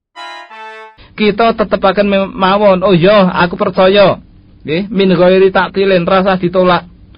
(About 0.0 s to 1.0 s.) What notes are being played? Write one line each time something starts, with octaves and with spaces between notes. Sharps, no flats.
D#4 F4 E5 F5 G#5 B5
A3 A4 A5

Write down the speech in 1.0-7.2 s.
kita tetep akan mawon. Oh ya, aku percaya. Nggih, min ghairi taktilin rasa ditolak.